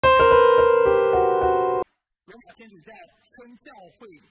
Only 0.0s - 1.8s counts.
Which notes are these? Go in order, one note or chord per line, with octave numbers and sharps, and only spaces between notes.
C5
A#4
B4
A#4
G4
F#4
F#4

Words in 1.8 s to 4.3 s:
罗马天主教称教会